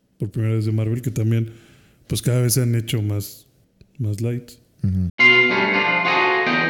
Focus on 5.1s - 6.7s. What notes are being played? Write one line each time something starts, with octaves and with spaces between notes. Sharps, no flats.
B2 F4 F5 C6
G2 G3 A3 C#4
F3 D4 F4
F4 F#4 G#4 A4 D#5
E2 B3 D#5 G5